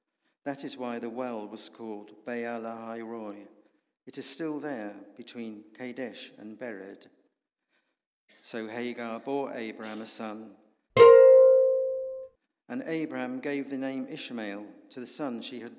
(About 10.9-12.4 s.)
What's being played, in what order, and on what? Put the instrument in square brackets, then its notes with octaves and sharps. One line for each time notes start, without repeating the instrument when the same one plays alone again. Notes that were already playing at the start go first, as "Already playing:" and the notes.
[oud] A#4 C5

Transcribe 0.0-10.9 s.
That is why the well was called Baal Roi. It is still there between Kadesh and Bered. So Hagar bore Abraham a son,